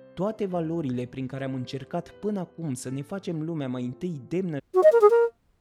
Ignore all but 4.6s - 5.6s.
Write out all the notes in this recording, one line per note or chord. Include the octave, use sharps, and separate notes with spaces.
F#4
D#5
A#4
G#4
A#4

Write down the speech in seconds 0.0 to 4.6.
toate valorile prin care am încercat până acum să ne facem lumea mai întâi demnă